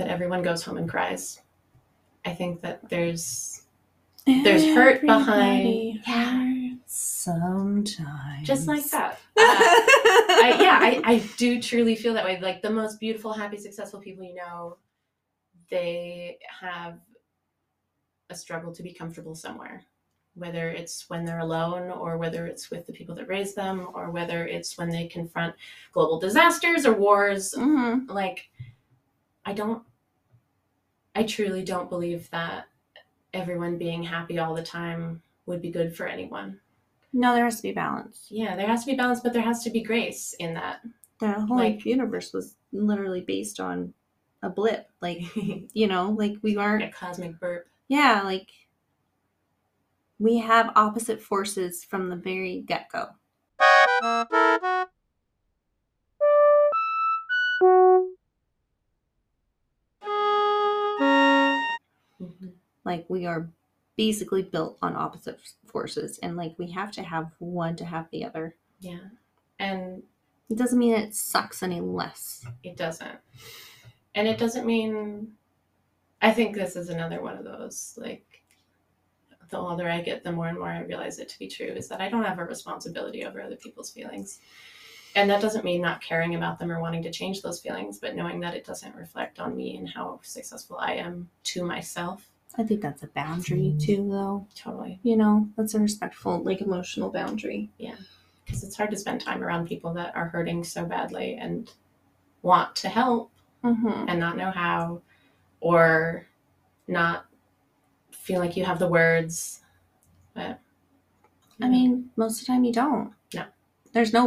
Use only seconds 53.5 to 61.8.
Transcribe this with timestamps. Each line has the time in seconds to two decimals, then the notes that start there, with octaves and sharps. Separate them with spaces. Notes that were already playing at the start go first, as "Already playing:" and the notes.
53.61 C#5 D#5 F#5 G5 C#6 D#6
53.86 B4 G5
54.02 A#3 E6
54.32 E4 A4 A#4
54.63 F#4
56.20 D5
56.72 E6
57.29 F#6
57.61 F#4
60.06 G#4
61.01 C#4 A#5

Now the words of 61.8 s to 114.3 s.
Mm-hmm. Like we are basically built on opposite forces, and like we have to have one to have the other. Yeah. And It doesn't mean it sucks any less. It doesn't. And it doesn't mean I think this is another one of those like the older I get, the more and more I realize it to be true is that I don't have a responsibility over other people's feelings. And that doesn't mean not caring about them or wanting to change those feelings, but knowing that it doesn't reflect on me and how successful I am to myself. I think that's a boundary too, though. Totally. You know, that's a respectful, like emotional boundary. Yeah. Because it's hard to spend time around people that are hurting so badly and want to help Mm-hmm. and not know how or not feel like you have the words. But I mean, most of the time you don't. There's no